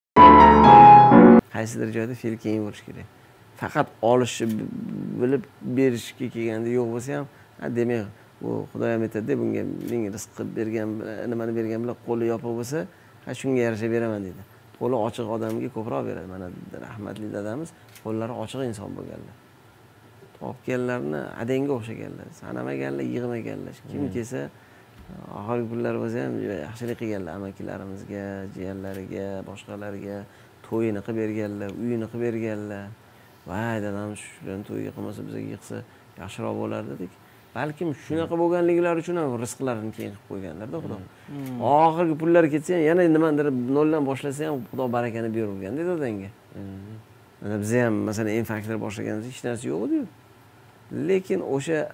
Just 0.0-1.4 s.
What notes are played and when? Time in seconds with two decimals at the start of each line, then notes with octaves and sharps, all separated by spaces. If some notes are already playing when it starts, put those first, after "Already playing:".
0.16 D2 D3 F3 A3 B5
0.40 A#5
0.64 C3 E3 G#3 G#5
1.11 A#2 F#3 B3 D4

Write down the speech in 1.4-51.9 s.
Qaysidir joyda fe'l keyin bo'lishi kerak. Faqat olishni bilib berishga kelganda yo'q bo'lsa ham demak bu xudo ham aytadida bunga ming rizq qilib bergan nimani bergan bilan qo'li yopiq bo'lsa shunga yarasha beraman deydi qo'li ochiq odamga ko'proq beradi. Mana rahmatli dadamiz qo'llari ochiq inson bo'lganlar. Topganlarini adangga o'xshaganlar sanamaganlar yig'maganlar. Kim hmm. kelsa oxirgi kunlar bo'lsa ham yaxshilik qilganlar. Amakilarimizga jiyanlariga boshqalarga to'yini qilib berganlar uyini qilib berganlar. Voy dadam shularni to'yiga qilmasa bizga yig'sa yaxshiroq bo'lar dedik balkim shunaqa bo'lganliklari uchun ham rizqlarini keyin qilib qo'yganlarda xudo. Hmm. oxirgi pullari ketsa ham yana nimanidir noldan boshlasa ham xudo barakani beraverganda dadangga hmm. mana biza ham masalan infaktor boshlaganimizda hech narsa yo'q ediyu. Lekin o'sha